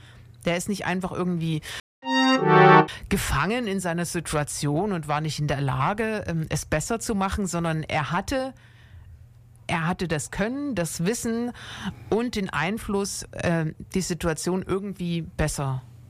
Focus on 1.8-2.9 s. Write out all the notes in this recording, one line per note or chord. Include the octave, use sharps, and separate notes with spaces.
C4 A#5
D#3 F#3 F#4 G4 A4